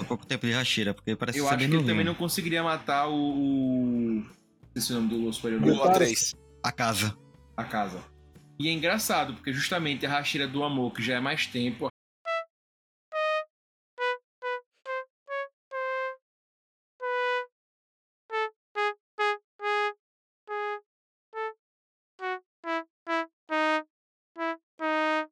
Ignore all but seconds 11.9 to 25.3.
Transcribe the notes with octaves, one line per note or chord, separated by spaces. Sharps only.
E5
D#5
B4
B4
C5
C#5
C5
B4
A4
G#4
G#4
G#4
G#4
A4
F#4
E4
E4
D#4
E4
D#4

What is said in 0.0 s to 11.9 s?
Por pouco tempo de Hashira, porque parece Eu acho que ele também não conseguiria matar o. Esse nome do Lua Superior. O A3. A casa. A casa. E é engraçado, porque justamente a Hashira do Amor, que já é mais tempo, a